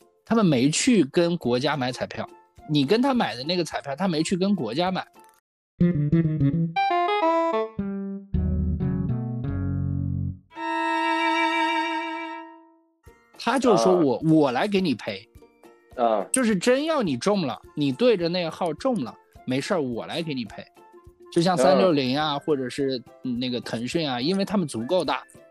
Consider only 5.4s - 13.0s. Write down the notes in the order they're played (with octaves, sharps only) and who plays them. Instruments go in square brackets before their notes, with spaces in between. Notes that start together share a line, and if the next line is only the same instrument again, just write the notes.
[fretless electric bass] F3
D3
E3
D#3
C#3
E3
[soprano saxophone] G5
F4
G#4
E4
A3
[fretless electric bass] G3
G1 D#2 F#3
E1 C#3 F#3
B2 A3
F#1 C#3
[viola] E4 A#5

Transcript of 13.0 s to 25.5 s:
他就说我我来给你赔，啊，就是真要你中了，你对着那个号中了，没事儿，我来给你赔。就像三六零啊，或者是那个腾讯啊，因为他们足够大，